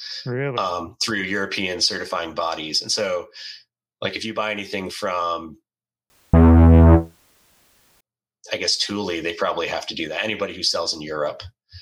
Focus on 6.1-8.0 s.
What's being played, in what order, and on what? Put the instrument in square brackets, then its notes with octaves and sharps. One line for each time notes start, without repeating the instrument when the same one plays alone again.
[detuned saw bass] E2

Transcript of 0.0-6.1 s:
Really? um, through European certifying bodies. And so, like, if you buy anything from,